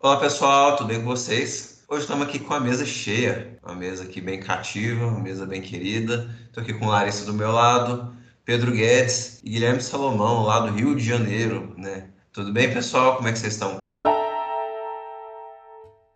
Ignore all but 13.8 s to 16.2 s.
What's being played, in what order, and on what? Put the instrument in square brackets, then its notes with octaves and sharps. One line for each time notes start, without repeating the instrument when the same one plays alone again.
[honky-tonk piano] A4 E5 G5 A5 A#5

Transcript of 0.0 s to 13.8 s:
Olá pessoal, tudo bem com vocês? Hoje estamos aqui com a mesa cheia, uma mesa aqui bem cativa, uma mesa bem querida. Estou aqui com Larissa do meu lado, Pedro Guedes e Guilherme Salomão, lá do Rio de Janeiro, né? Tudo bem, pessoal? Como é que vocês estão?